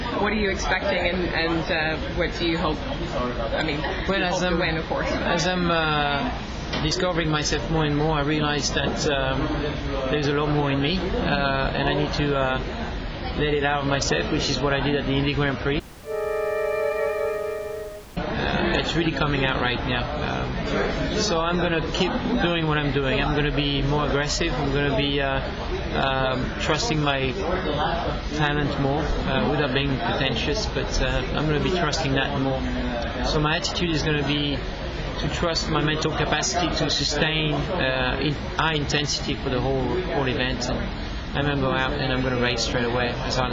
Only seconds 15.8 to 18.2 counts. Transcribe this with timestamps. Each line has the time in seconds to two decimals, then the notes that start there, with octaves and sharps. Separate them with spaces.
16.06 G#4 A4 D5 D#5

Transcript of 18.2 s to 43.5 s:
Uh, it's really coming out right now. Um, so I'm going to keep doing what I'm doing. I'm going to be more aggressive. I'm going to be uh, um, trusting my talent more uh, without being pretentious, but uh, I'm going to be trusting that more. So my attitude is going to be to trust my mental capacity to sustain uh, high intensity for the whole whole event. And I'm going to go out and I'm going to race straight away as hard